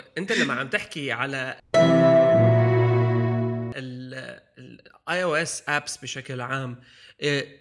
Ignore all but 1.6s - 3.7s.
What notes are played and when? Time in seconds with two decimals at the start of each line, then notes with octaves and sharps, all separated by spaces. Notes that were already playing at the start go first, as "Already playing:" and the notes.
1.74 C3 E3 E5
2.35 A#2 E4 F#4